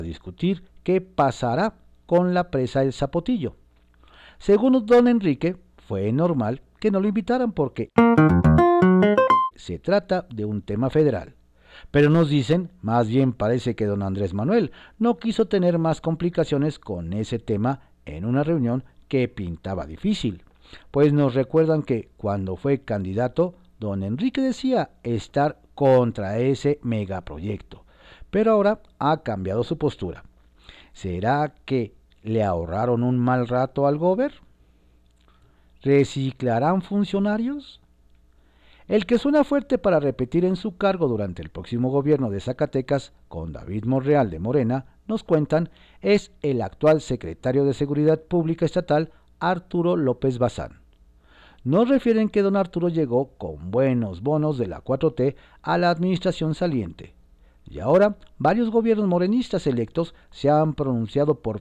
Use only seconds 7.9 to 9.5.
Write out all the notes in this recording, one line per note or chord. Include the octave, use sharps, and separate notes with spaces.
A#3
D#3
F2
D#2
F4
F#3
G#3
C5
C6